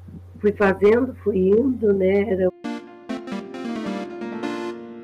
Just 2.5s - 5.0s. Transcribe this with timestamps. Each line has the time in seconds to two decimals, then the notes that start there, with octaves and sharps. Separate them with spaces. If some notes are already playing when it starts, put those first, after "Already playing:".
Already playing: F4
2.64 A#3 D4 F4
2.87 F4
3.09 A3 C4 F4
3.27 C4
3.32 G3 A#3 G4
3.54 C4 F4
3.65 A#3 D#4
3.76 A3
3.84 G3 A#3 D4
3.99 F4
4.10 F4
4.21 A#3
4.32 A3
4.43 A#3 D4 F4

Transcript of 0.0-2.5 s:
fui fazendo, fui indo, né? Era